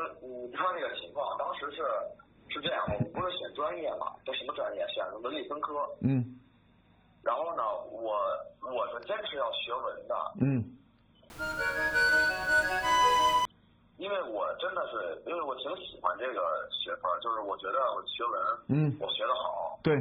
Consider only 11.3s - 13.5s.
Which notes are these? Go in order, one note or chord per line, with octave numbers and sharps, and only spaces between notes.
D#4 F6
A#4 C#5 F#6
D#4 G#6
A#4 C#5 F#6
D#4
F#4 C#5
D#4 F#6
F#4 C#5 G#6
D#4 B5
G#4 B4
D#4